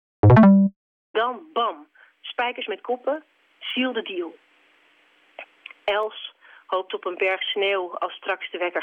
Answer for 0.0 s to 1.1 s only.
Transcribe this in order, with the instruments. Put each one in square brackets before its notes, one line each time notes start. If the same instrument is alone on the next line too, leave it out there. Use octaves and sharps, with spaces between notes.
[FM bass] G#2
B2
A3
G3